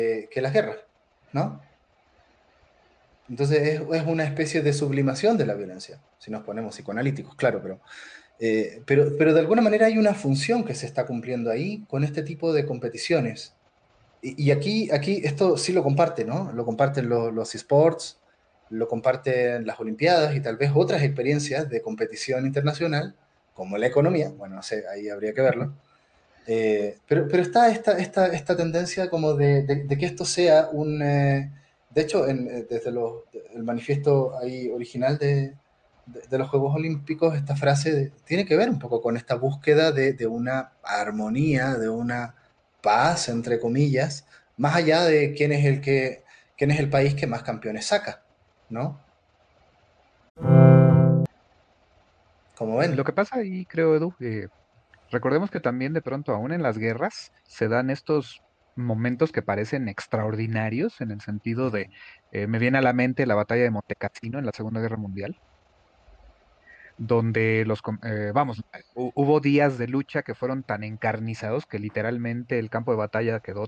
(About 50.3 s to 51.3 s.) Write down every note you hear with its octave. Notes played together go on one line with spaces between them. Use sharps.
C3 E3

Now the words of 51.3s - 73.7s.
Como ven. Lo que pasa ahí, creo, Edu, eh, recordemos que también de pronto, aún en las guerras, se dan estos momentos que parecen extraordinarios en el sentido de, eh, me viene a la mente la batalla de Montecassino en la Segunda Guerra Mundial, donde los, eh, vamos, hubo días de lucha que fueron tan encarnizados que literalmente el campo de batalla quedó